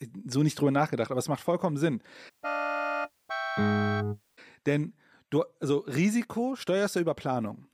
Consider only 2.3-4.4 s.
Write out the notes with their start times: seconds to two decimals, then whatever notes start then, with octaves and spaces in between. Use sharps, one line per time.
2.44 D4 D#5 F5
3.30 E5 G5 C#6
3.58 G#2 G#3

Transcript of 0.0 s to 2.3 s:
so nicht drüber nachgedacht, aber es macht vollkommen Sinn.